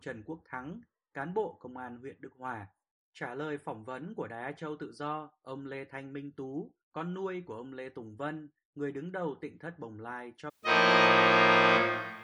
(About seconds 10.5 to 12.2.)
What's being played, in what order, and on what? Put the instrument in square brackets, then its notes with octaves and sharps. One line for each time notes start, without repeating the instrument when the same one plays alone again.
[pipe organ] A2 F3 A#3 D#4 D#5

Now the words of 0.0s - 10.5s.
Trần Quốc Thắng, cán bộ công an huyện Đức Hòa. Trả lời phỏng vấn của Đài Á Châu Tự Do, ông Lê Thanh Minh Tú, con nuôi của ông Lê Tùng Vân, người đứng đầu tỉnh thất Bồng Lai cho